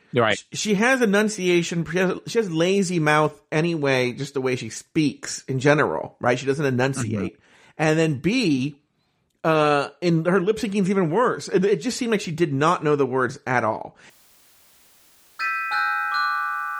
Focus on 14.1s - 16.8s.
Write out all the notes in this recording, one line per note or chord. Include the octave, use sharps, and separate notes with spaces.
E6 G6 A6 B6 D#7
G#5 E6 F#6 G6 A6 A#6
D6 F#6